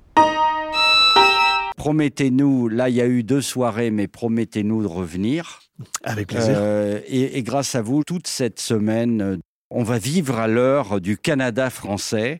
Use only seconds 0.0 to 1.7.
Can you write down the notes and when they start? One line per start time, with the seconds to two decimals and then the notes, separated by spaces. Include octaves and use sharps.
0.17 D#4 A#5
0.75 E6
1.16 G4 A#5